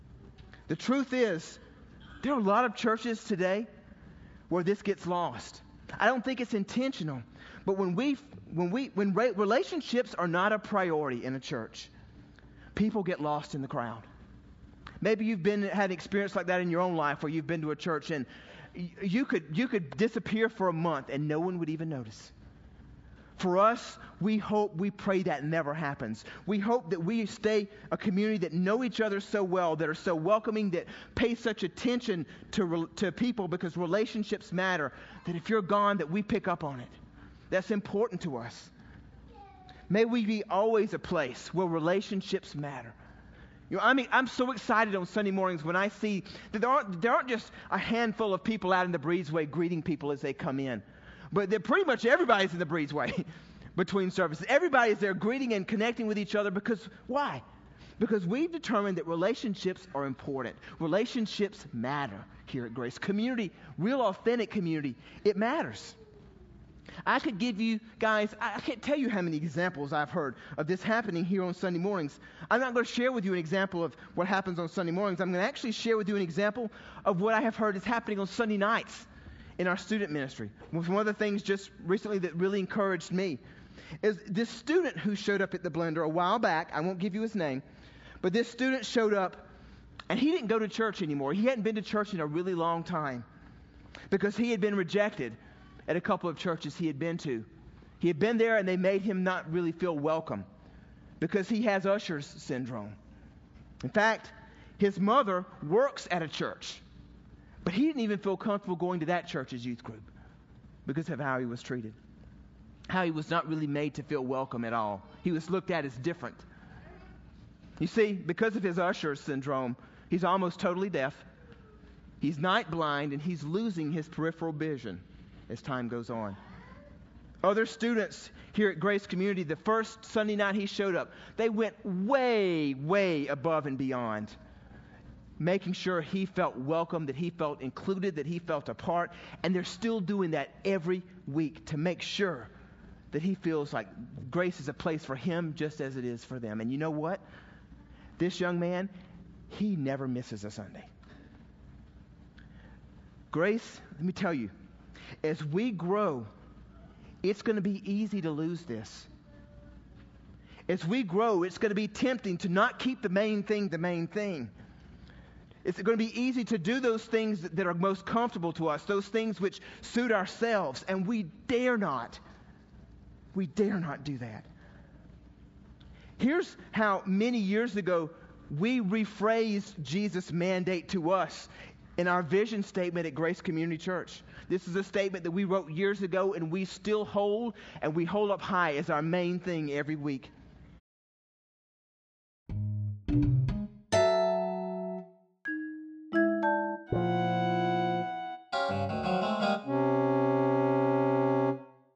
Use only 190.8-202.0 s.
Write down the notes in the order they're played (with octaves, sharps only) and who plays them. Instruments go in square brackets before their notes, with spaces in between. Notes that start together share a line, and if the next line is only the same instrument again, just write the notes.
[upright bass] G#2
B2 D4
A2 C3
G#3
[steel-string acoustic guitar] F#3 E5 A5
[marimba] D#4 G#6
G#3 E4 E5 G#6
D5 A5 G6
[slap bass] A#2 F3 [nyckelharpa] E4 F#5
[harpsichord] C#4 F4 G4
G2 C#3
D2 D#3
D#3 F3 F#3
G#3 A3 C4
D#3 G3 G#3 A#3 D#4 D#6
[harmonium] C3 C#4